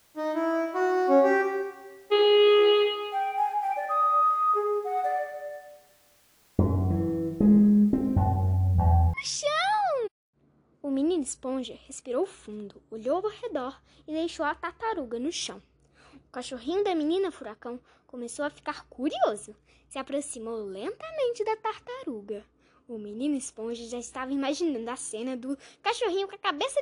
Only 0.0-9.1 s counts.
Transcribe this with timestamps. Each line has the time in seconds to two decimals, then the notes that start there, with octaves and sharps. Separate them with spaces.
0.16 D#4
0.35 E4
0.74 F#4
1.08 C#4
1.23 G4
2.11 G#4
3.12 G5
3.37 G#5
3.62 G5
3.76 D5
3.89 D#6
4.55 G#4
4.84 F#5
5.04 D5
6.58 F#2
6.90 E3
7.40 G#3
7.93 C4
8.16 F#2
8.78 E2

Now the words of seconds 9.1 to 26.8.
no chão! O menino esponja respirou fundo, olhou ao redor e deixou a tartaruga no chão. O cachorrinho da menina furacão começou a ficar curioso. Se aproximou lentamente da tartaruga. O menino esponja já estava imaginando a cena do cachorrinho com a cabeça